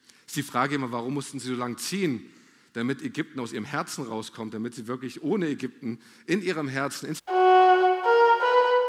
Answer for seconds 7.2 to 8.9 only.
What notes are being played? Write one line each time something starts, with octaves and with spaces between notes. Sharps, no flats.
F#4
A#4
B4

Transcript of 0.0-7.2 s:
Ist die Frage immer, warum mussten sie so lange ziehen? Damit Ägypten aus ihrem Herzen rauskommt, damit sie wirklich ohne Ägypten in ihrem Herzen ins